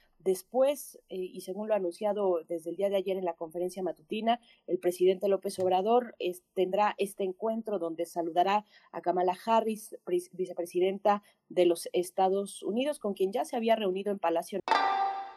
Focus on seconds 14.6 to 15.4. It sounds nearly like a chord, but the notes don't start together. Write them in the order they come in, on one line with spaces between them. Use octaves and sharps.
F#4 A4 G4